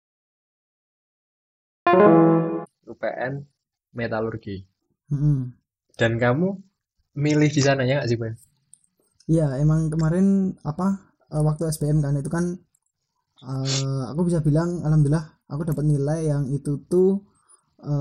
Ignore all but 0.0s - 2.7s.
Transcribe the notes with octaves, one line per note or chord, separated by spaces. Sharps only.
F4
F#3
G#3
E3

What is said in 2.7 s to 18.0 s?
UPN Metalurgi. Mm. dan kamu milih di sana ya nggak sih Ben? Iya, emang kemarin apa eh, waktu SBM kan itu kan eh, aku bisa bilang alhamdulillah aku dapat nilai yang itu tuh